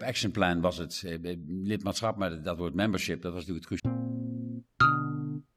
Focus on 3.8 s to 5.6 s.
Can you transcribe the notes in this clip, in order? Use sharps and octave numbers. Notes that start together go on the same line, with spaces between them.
A#2 C4
B2 D3 D#6 F6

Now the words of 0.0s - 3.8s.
Action Plan was het lidmaatschap, maar dat woord membership, dat was natuurlijk het